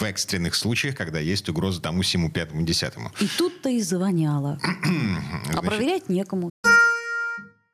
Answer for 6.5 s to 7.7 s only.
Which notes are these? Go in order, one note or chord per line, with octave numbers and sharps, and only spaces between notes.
A#4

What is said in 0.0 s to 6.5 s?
в экстренных случаях, когда есть угроза тому, всему, пятому, десятому. И тут-то и завоняло. а Значит, проверять некому.